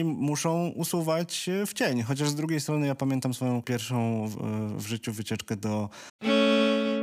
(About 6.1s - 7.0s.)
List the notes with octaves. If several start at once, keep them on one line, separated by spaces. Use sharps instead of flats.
A3 C#4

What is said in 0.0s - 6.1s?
muszą usuwać w cień. Chociaż z drugiej strony ja pamiętam swoją pierwszą w, w życiu wycieczkę do